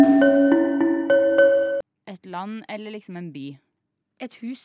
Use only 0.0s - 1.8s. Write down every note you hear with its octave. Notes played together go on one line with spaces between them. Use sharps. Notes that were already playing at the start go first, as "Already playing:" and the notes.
Already playing: C#4 E5
C#5
E4
E4
C#5
C#5